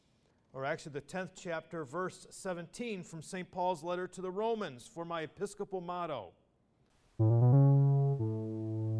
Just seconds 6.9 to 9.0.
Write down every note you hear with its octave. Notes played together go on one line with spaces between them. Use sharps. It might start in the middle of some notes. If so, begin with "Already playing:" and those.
A2
A#2
B2
C#3
A2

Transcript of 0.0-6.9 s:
or actually the 10th chapter, verse 17 from St. Paul's letter to the Romans for my episcopal motto